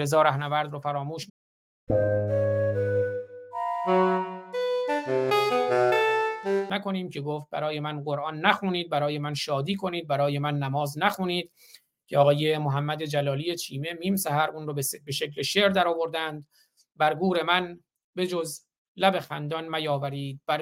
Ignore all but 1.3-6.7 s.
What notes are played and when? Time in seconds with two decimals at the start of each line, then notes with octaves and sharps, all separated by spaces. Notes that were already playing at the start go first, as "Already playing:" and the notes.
1.90 G#2 C5
2.29 C#5
2.74 B4
3.52 F5 A#5 B5
3.87 F#3
4.54 B4
4.88 D4
5.07 C3
5.31 G#4
5.51 B3
5.69 B2
5.92 A4
6.45 G3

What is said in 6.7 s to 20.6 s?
نکنیم که گفت برای من قرآن نخونید برای من شادی کنید برای من نماز نخونید. که آقای محمد جلالی چیمه میم سهر اون رو به شکل شعر در آوردند بر گور من بجز لب خندان میاورید. بر